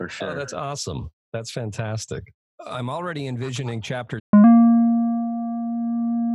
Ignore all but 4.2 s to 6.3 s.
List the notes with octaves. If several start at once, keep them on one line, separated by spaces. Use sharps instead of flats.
G#3
A#3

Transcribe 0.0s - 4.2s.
oh, sure. oh, that's awesome. That's fantastic I'm already envisioning chapter